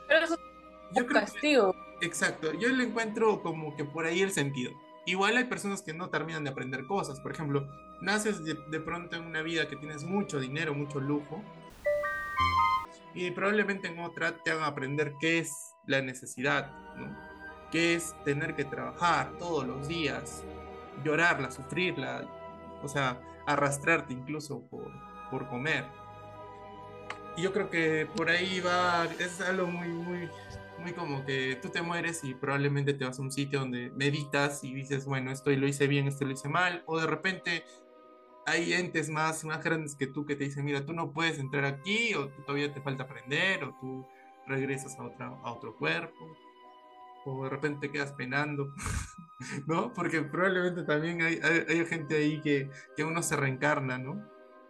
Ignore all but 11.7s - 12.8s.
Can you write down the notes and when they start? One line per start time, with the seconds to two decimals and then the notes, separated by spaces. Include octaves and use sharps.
11.85 D5 B6
12.03 D6 G6 A#6
12.36 F2 C6 D6 C#7
12.57 A#5 D#6